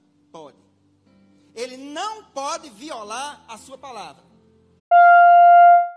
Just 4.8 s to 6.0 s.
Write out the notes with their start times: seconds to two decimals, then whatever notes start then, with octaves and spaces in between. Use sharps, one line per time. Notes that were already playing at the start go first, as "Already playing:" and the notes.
4.91 F5